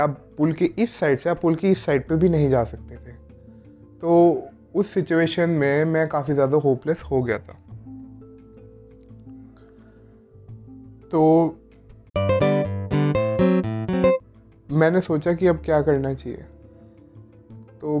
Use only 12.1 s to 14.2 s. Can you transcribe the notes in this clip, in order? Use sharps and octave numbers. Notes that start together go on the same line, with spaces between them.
G2 D5
C5
D3 G3 B3 D5
G2
D3 G3 B3
A2 C5
F#3 C4
A2
F#3 C4
C5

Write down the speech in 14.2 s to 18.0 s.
मैंने सोचा कि अब क्या करना चाहिए। तो